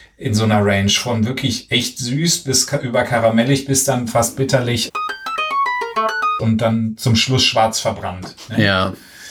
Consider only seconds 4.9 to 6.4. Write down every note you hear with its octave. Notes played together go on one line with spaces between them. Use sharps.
D#6
G6
E6
D#5
C#6
B5
A#4
A3
F#6
D#6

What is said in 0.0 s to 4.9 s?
in so einer Range von wirklich echt süß bis über karamellig bis dann fast bitterlich